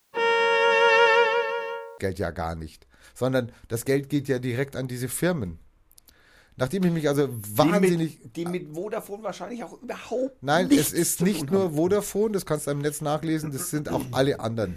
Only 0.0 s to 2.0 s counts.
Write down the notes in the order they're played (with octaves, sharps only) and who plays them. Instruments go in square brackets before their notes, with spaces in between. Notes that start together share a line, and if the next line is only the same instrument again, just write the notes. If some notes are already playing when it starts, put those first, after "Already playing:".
[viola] A#4 C#5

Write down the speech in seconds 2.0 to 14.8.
Geld ja gar nicht, sondern das Geld geht ja direkt an diese Firmen. Nachdem ich mich also wahnsinnig, Die mit, die mit Vodafone wahrscheinlich auch überhaupt Nein, es ist nicht nur. Vodafone, das kannst du im Netz nachlesen, das sind auch alle anderen.